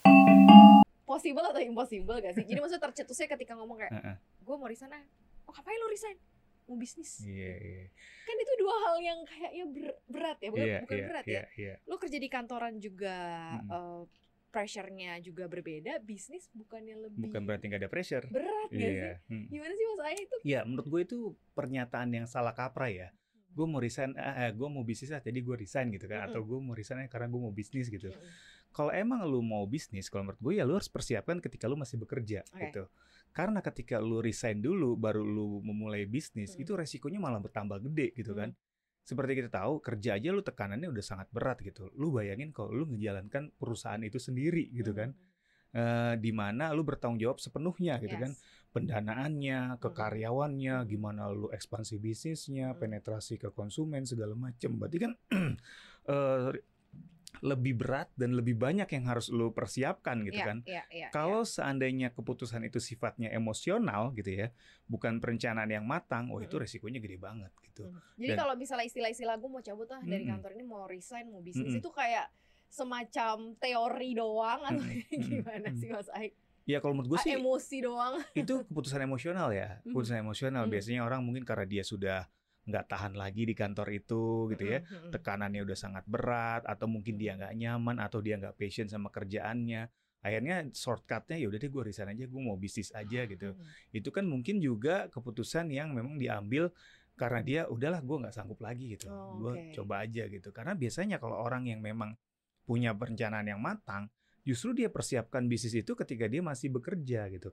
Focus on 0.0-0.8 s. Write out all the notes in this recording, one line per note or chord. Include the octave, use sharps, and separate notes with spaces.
G3 G5
G3
G#3 G#5